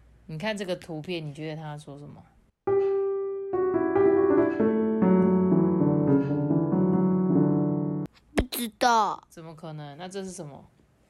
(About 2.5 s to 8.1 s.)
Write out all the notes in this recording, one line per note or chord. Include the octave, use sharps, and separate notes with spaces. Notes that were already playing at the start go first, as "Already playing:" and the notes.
G4
F#4
E4
G4
E4
F#4
D4
E4
A3
F#3
F#3
E3
D3
C#3
D3
E3
F#3
F#3
E3
D3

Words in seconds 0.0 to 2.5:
你看这个图片，你觉得他要说什么？